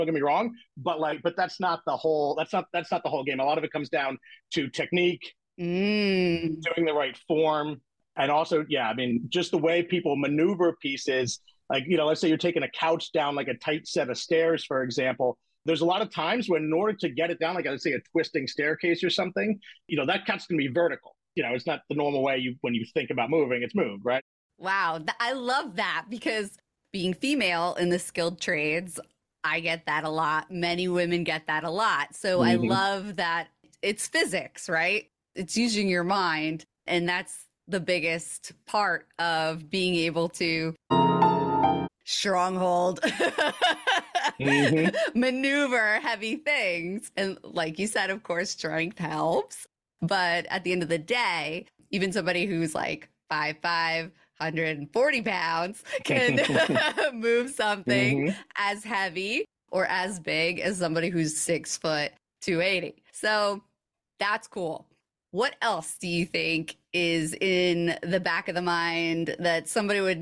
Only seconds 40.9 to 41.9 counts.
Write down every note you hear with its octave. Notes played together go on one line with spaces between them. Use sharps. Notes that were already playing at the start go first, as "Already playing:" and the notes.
Already playing: F2 C#3 A#5 C6
A5
G5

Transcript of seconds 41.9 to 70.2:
stronghold mm-hmm. maneuver heavy things and like you said of course strength helps but at the end of the day even somebody who's like five five 140 pounds can move something mm-hmm. as heavy or as big as somebody who's six foot 280 so that's cool. What else do you think is in the back of the mind that somebody would